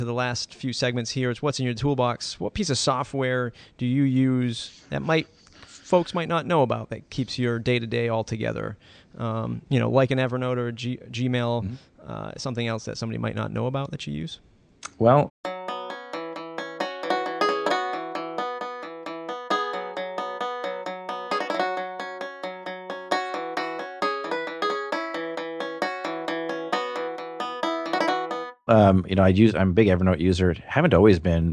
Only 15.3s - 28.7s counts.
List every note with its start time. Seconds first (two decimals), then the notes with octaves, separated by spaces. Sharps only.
15.45 F#3
15.68 B3
15.90 C#4
16.13 E3
16.36 E3
16.58 C#4
16.80 C#4 F#4
17.03 E3
17.10 F#4
17.26 E3
17.41 G#4
17.49 C#4
17.66 E4
17.70 B3 F#4
17.93 E3
18.15 E3
18.38 B3
18.61 B3
18.83 E3
19.06 E3
19.29 B3
19.50 B3 G#4
19.73 F#3
19.97 F#3
20.18 B3
20.41 B3
20.64 F#3
20.86 F#3
21.09 B3
21.31 C#4 G#4
21.40 F#4
21.50 E4
21.54 F#3
21.60 F#4
21.77 F#3
22.00 C#4
22.21 C#4
22.43 F#3
22.66 F#3
22.90 C#4
23.11 C#4 F#4
23.34 E3
23.57 E3 F#4
23.79 C#4
24.02 C#4 G#4
24.24 E3
24.31 B4
24.47 E3
24.62 G#4
24.70 C#4
24.92 C#4 E4
25.14 E3
25.37 E3
25.60 C#4
25.82 C#4 F#4
26.05 E3
26.28 E3
26.49 C#4
26.72 B3 F#4
26.96 E3
27.18 E3
27.40 B3
27.63 B3 E4
27.86 E3
27.93 F#4
28.00 E4
28.08 E3 F#4
28.31 B3